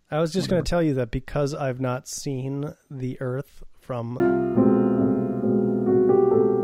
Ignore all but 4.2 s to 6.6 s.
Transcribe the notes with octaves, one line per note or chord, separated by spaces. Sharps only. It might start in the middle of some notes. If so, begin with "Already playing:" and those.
Already playing: C2 F4
B2 G#3 C4
C2
B2 G#3 C4
C2 F#4
G4
B2 G#3 C4 A4